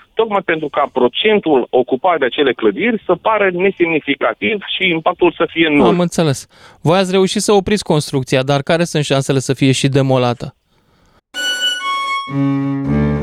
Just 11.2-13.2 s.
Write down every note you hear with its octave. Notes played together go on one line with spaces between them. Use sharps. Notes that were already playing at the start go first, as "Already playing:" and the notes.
F#6
C#6
C#3
D2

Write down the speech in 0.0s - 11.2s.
tocmai pentru ca procentul ocupat de acele clădiri să pară nesemnificativ și impactul să fie nul. Am înțeles. Voi ați reușit să opriți construcția, dar care sunt șansele să fie și demolată?